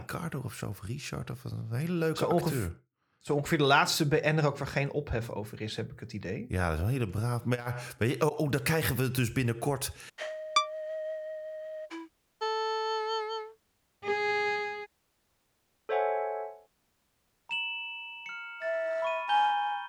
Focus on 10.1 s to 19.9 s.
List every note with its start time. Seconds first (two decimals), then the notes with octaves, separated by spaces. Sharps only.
10.19 D#5
10.56 D6
11.91 E4
12.42 A4
14.04 G#4
15.89 A4 C5 C#5 E5 F#5 G#5
17.49 A#5 E7 F#7
18.26 F6 C#7
18.62 E5 A6
19.02 B5 C#6 D#7
19.29 G#5 A#5 G6 G7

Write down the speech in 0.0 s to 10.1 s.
Ricardo of zo? Of Richard? Of een hele leuke Zo acteur. ongeveer- Zo ongeveer de laatste BN'er ook waar geen ophef over is, heb ik het idee. Ja, dat is een hele braaf. Maar ja, weet je, oh, oh, dan krijgen we dus binnenkort...